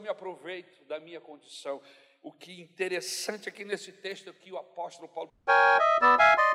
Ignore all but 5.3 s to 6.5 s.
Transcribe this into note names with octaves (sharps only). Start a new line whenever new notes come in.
A#4 C#5 G5 G#5
D#5 E5
B3 D5 E6
E5 F5 G#5
D5 D#5 C6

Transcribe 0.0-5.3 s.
me aproveito da minha condição. O que interessante aqui nesse texto é que o apóstolo Paulo